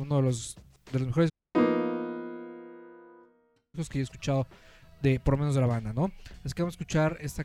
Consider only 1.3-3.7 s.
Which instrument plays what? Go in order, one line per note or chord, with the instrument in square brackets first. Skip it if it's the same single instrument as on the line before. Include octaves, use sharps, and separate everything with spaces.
[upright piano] F3 B3 [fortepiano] A#3 D#4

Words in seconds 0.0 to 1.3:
uno de los, de los mejores